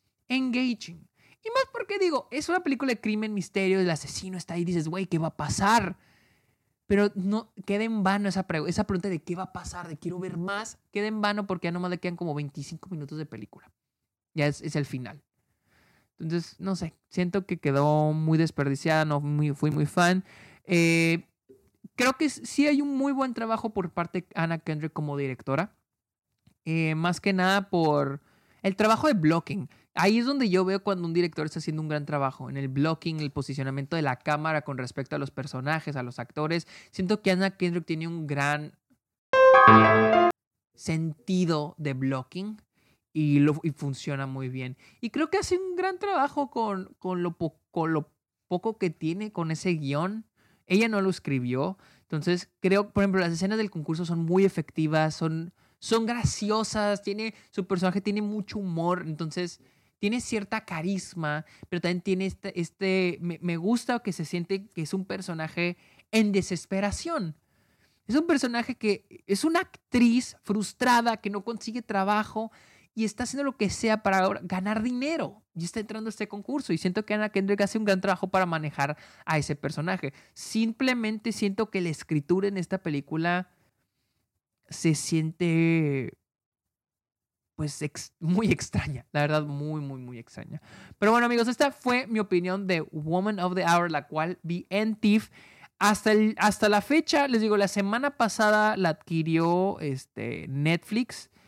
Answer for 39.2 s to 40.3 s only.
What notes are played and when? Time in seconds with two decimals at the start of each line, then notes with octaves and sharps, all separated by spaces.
39.33 C5
39.54 G5 C6 C#6 D#6 G6 G#6
39.67 A2 G4 A4
39.84 E5
40.13 F4 F5